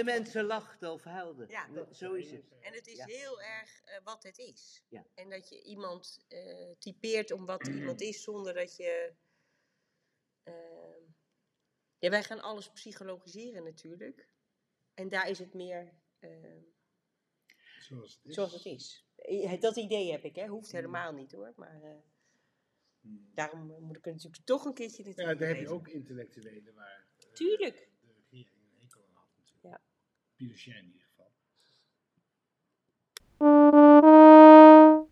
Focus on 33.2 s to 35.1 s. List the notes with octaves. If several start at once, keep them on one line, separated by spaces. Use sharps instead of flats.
D4
D4
D#4